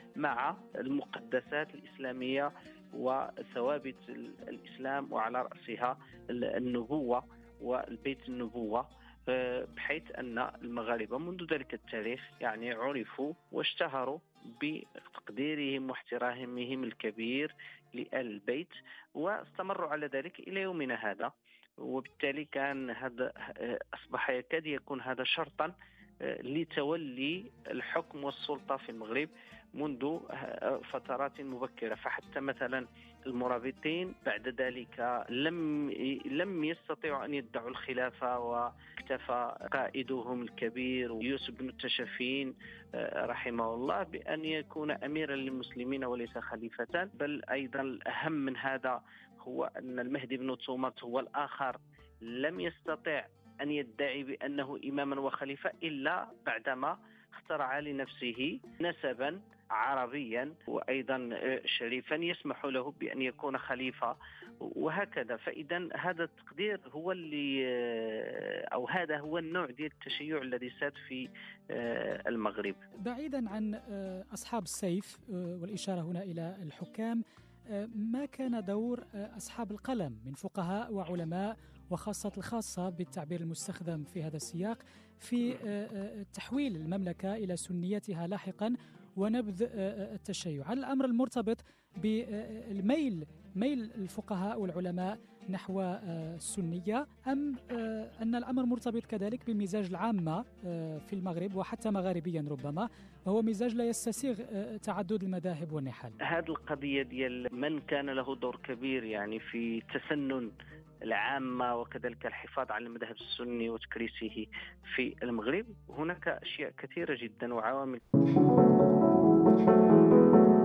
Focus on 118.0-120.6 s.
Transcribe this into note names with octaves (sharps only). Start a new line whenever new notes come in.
C#3 E3
D3 F#3
B3
F#3 A3
A3 C#4
C#4 E4
F#3
E3 G#3
F#3 A3
F#3 A3
E3 G#3
G#3 B3
F#3 A3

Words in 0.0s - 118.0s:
مع المقدسات الإسلامية وثوابت الإسلام وعلى رأسها النبوة والبيت النبوة. بحيث أن المغاربة منذ ذلك التاريخ يعني عرفوا واشتهروا بتقديرهم واحترامهم الكبير لآل البيت واستمروا على ذلك إلى يومنا هذا. وبالتالي كان هذا أصبح يكاد يكون هذا شرطا لتولي الحكم والسلطة في المغرب منذ فترات مبكرة. فحتى مثلا المرابطين بعد ذلك لم لم يستطيعوا أن يدعوا الخلافة واكتفى قائدهم الكبير يوسف بن التشفين رحمه الله بأن يكون اميرا للمسلمين وليس خليفة. بل أيضا الأهم من هذا هو أن المهدي بن تومرت هو الآخر. لم يستطع أن يدعي بأنه إماما وخليفة إلا بعدما اخترع لنفسه نسبا عربيا وأيضا شريفا يسمح له بأن يكون خليفة. وهكذا. فاذا هذا التقدير هو اللي أو هذا هو النوع ديال التشيع الذي ساد في المغرب. بعيدا عن أصحاب السيف والإشارة هنا إلى الحكام ما كان دور أصحاب القلم من فقهاء وعلماء وخاصة الخاصة بالتعبير المستخدم في هذا السياق في تحويل المملكة إلى سنيتها لاحقا ونبذ التشيع. هل الأمر المرتبط بالميل ميل الفقهاء والعلماء نحو السنية أم أن الأمر مرتبط كذلك بالمزاج العامة في المغرب وحتى مغاربيا ربما وهو مزاج لا يستسيغ تعدد المذاهب والنحل. هذه القضية ديال من كان له دور كبير يعني في تسنن العامة وكذلك الحفاظ على المذهب السني وتكريسه في المغرب. هناك أشياء كثيرة جدا وعوامل